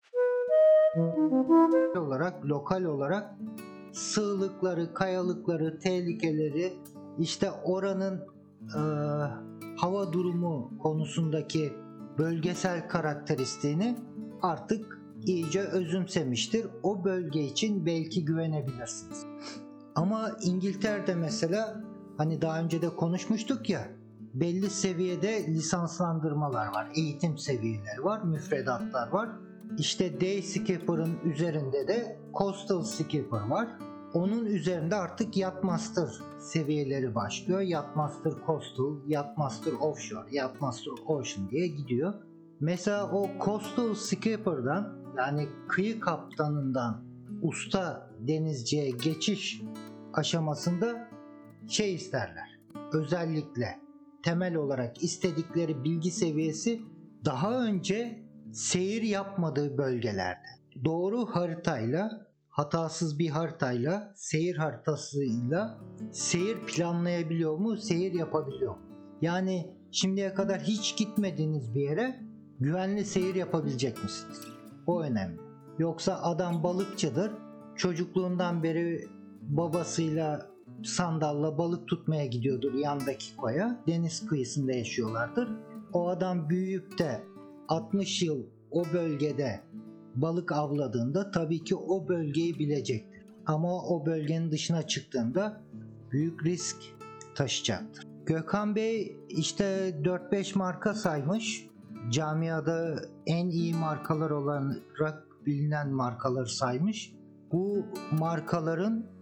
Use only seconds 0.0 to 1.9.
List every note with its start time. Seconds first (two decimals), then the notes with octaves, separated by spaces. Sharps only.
0.15 B4
0.49 D#5
0.95 E3
1.15 D#4
1.30 C4
1.48 E4
1.72 C5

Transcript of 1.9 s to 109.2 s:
olarak, lokal olarak sığlıkları, kayalıkları, tehlikeleri, işte oranın e, hava durumu konusundaki bölgesel karakteristiğini artık iyice özümsemiştir. O bölge için belki güvenebilirsiniz. Ama İngiltere'de mesela hani daha önce de konuşmuştuk ya belli seviyede lisanslandırmalar var, eğitim seviyeleri var, müfredatlar var. İşte Day Skipper'ın üzerinde de Coastal Skipper var. Onun üzerinde artık Yacht Master seviyeleri başlıyor. Yacht Master Coastal, Yacht Master Offshore, Yacht Master Ocean diye gidiyor. Mesela o Coastal Skipper'dan yani kıyı kaptanından usta denizciye geçiş aşamasında şey isterler. Özellikle temel olarak istedikleri bilgi seviyesi daha önce seyir yapmadığı bölgelerde. Doğru haritayla, hatasız bir haritayla, seyir haritasıyla seyir planlayabiliyor mu, seyir yapabiliyor? Yani şimdiye kadar hiç gitmediğiniz bir yere güvenli seyir yapabilecek misiniz? O önemli. Yoksa adam balıkçıdır. Çocukluğundan beri babasıyla sandalla balık tutmaya gidiyordur yandaki koya. Deniz kıyısında yaşıyorlardır. O adam büyüyüp de 60 yıl o bölgede balık avladığında tabii ki o bölgeyi bilecektir. Ama o bölgenin dışına çıktığında büyük risk taşıyacaktır. Gökhan Bey işte 4-5 marka saymış. Camiada en iyi markalar olarak bilinen markaları saymış. Bu markaların